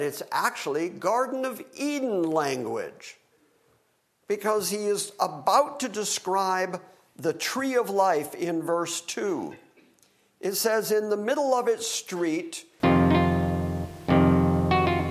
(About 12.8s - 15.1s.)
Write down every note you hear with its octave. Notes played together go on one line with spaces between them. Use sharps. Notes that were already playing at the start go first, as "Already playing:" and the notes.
F2 C3 D#3 F4
D#4
F4
F2 C3 D#3
F#4
F4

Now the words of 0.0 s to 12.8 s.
it's actually Garden of Eden language because he is about to describe the tree of life in verse 2. It says, In the middle of its street